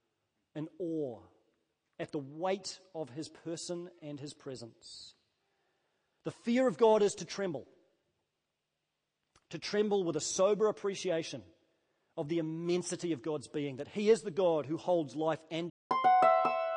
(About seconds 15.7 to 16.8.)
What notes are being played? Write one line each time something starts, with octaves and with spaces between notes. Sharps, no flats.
C6
F#5
E5
E6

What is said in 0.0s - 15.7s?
an awe at the weight of his person and his presence. The fear of God is to tremble. to tremble with a sober appreciation of the immensity of God's being, that He is the God who holds life and